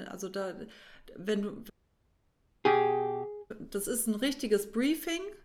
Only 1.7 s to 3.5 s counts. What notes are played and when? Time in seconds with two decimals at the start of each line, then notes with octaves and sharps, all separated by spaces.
2.65 B2 G4 G#4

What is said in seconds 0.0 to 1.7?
Also da, wenn du,